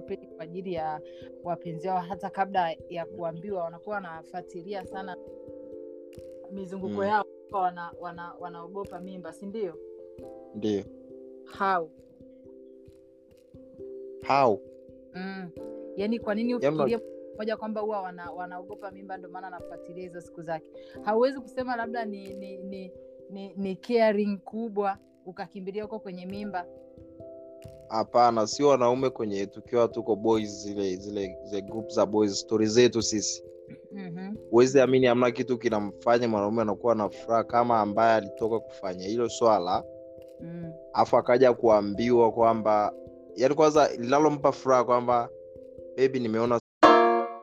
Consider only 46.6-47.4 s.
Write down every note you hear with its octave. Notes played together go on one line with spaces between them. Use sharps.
A#3 F4 A#4 C#5 E5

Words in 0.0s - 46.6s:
pedi kwa ajili ya wapenzi wao hata kabla ya kuambiwa wanakuwa wanafuatilia sana mizunguko Mm. yao wana, wana, wanaogopa mimba si ndio? Ndio. How? How? Mm. yaani kwa nini ufikirie moja kwamba huwa wana, wanaogopa mimba ndio maana anafuatilia hizo siku zake hauwezi kusema labda ni ni ni, ni, ni caring kubwa ukakimbilia huko kwenye mimba hapana sio wanaume kwenye tukiwa tuko boys zile zile zile group za boys stori zetu sisi mm-hmm. huwezi amini hamna kitu kinamfanya mwanaume anakuwa na furaha kama ambaye alitoka kufanya hilo swala mm. afu akaja kuambiwa kwamba yani kwanza linalompa furaha kwamba bebi nimeona